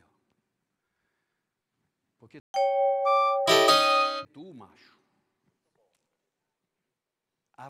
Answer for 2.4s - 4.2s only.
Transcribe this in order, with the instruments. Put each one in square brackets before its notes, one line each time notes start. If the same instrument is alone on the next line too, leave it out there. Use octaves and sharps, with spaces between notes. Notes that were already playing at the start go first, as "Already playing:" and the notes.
[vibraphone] C#5 G5
[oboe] D6
[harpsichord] E4 G4 A4 [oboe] D#5
[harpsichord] C#4 D#4 D#5 [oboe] D#6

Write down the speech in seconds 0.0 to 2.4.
ó. Porque